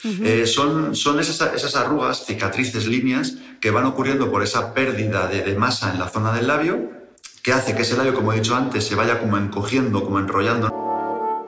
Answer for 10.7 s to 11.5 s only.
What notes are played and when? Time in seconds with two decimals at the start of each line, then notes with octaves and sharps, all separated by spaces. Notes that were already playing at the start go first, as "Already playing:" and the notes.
Already playing: A2 F#3 A#3 D4
10.85 A4
10.94 A#4
11.11 A#4
11.16 A4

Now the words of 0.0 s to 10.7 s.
Eh, son son esas, esas, arrugas, cicatrices, líneas que van ocurriendo por esa pérdida de, de masa en la zona del labio que hace que ese labio, como he dicho antes, se vaya como encogiendo, como enrollando,